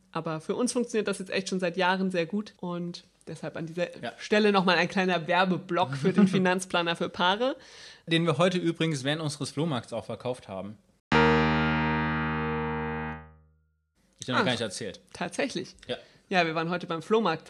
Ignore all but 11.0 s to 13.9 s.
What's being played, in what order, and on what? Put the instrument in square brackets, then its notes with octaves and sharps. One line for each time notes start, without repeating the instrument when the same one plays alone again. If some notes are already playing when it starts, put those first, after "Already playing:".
[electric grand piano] D#2 A#4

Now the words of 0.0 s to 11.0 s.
Aber für uns funktioniert das jetzt echt schon seit Jahren sehr gut und deshalb an dieser Ja. Stelle nochmal ein kleiner Werbeblock für den Finanzplaner für Paare. Den wir heute übrigens während unseres Flohmarkts auch verkauft haben.